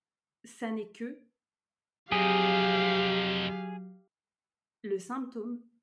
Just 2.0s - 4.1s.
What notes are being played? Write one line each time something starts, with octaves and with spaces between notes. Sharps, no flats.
F2 C3 F#3 G4 G#4 F5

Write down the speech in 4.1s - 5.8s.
le symptôme